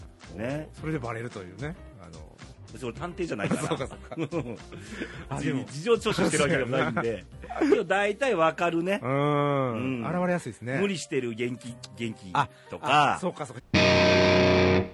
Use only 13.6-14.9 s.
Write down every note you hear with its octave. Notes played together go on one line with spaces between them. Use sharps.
F#2 D#4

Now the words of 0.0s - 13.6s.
い。ねそれでバレるというね。あの、別に俺探偵じゃないからそうかそうか事情聴取してるわけでもないんで大体わかるねう、ーん。うん現れやすいですね。無理してる元気元気あとあかそうかそうか。